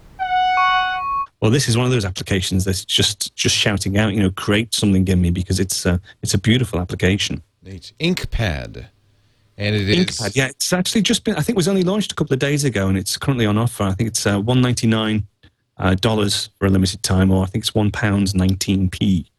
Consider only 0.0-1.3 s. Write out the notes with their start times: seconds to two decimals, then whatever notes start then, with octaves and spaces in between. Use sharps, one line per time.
0.20 F#5
0.57 C#6